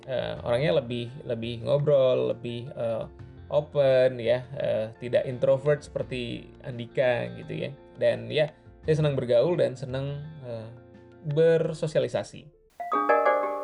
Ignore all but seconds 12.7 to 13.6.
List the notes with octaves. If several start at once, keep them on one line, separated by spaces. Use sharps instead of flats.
F5
D4 G#4 D#6
G4 A#4 D5 D#5 F#5 G#5
G4 C5 D5 F#5 G#5 D6
G4 G#5